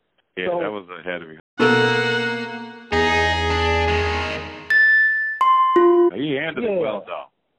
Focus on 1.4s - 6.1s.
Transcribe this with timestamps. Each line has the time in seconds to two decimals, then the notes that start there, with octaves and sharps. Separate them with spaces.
1.59 B2 A#3 A4 F#5
2.93 E2 D#4 G#4
3.51 D4
3.88 D#3 G#3
4.70 A6
5.41 C6
5.76 F4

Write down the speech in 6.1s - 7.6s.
He handled Yeah. it well, though.